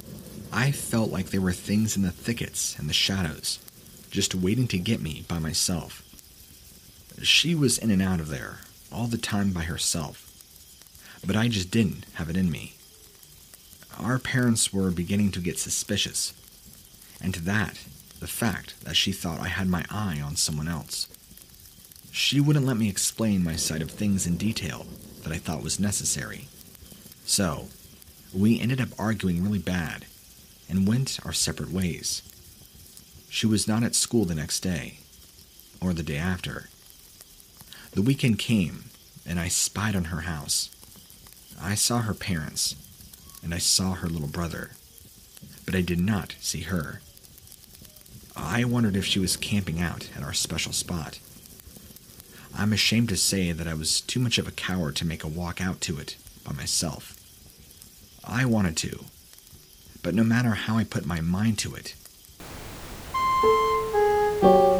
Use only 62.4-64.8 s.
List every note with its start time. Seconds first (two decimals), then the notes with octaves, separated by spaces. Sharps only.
63.15 C6
63.43 A4
63.94 G#4
64.42 F#3 G4 C#5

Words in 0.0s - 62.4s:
I felt like there were things in the thickets and the shadows, just waiting to get me by myself. She was in and out of there all the time by herself, but I just didn't have it in me. Our parents were beginning to get suspicious, and to that, the fact that she thought I had my eye on someone else. She wouldn't let me explain my side of things in detail that I thought was necessary. So, we ended up arguing really bad and went our separate ways. She was not at school the next day, or the day after. The weekend came, and I spied on her house. I saw her parents, and I saw her little brother, but I did not see her. I wondered if she was camping out at our special spot. I'm ashamed to say that I was too much of a coward to make a walk out to it by myself. I wanted to, but no matter how I put my mind to it,